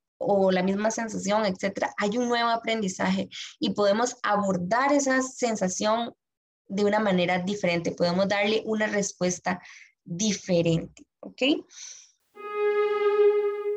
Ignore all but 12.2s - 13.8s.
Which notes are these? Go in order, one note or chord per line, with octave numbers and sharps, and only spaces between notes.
G#4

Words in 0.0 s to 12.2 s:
o la misma sensación, etcétera, hay un nuevo aprendizaje y podemos abordar esa sensación de una manera diferente, podemos darle una respuesta diferente, ¿ok?